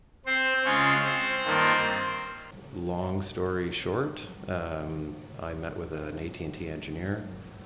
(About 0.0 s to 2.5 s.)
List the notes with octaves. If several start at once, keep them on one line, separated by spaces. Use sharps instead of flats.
C4 C5
C#3 G#3 C#4 F4 C#5
C4 C5
G2 D#3 A#3 F4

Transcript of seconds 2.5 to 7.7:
long story short, um, I met with an AT&T engineer